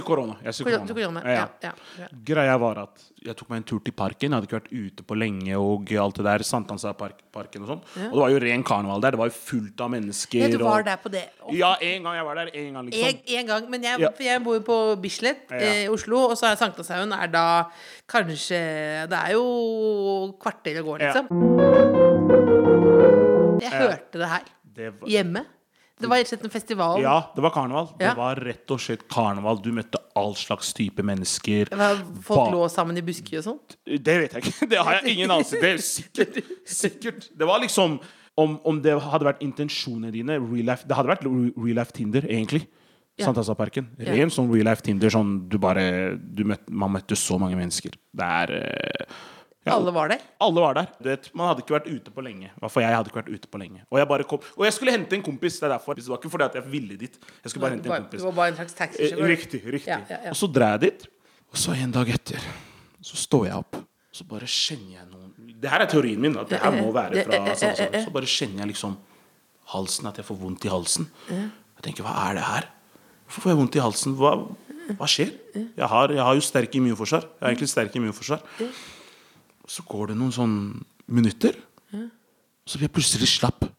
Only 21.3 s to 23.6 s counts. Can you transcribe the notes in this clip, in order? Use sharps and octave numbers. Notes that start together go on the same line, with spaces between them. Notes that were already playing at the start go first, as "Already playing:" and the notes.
Already playing: F3
B3
G#2 C#5
C5
B3 C#5
F3 C5
G#2
B3 B4
G#2 A#4
F3 A#4
G#2 A#4
A#4
G#3 B4
G#3
F3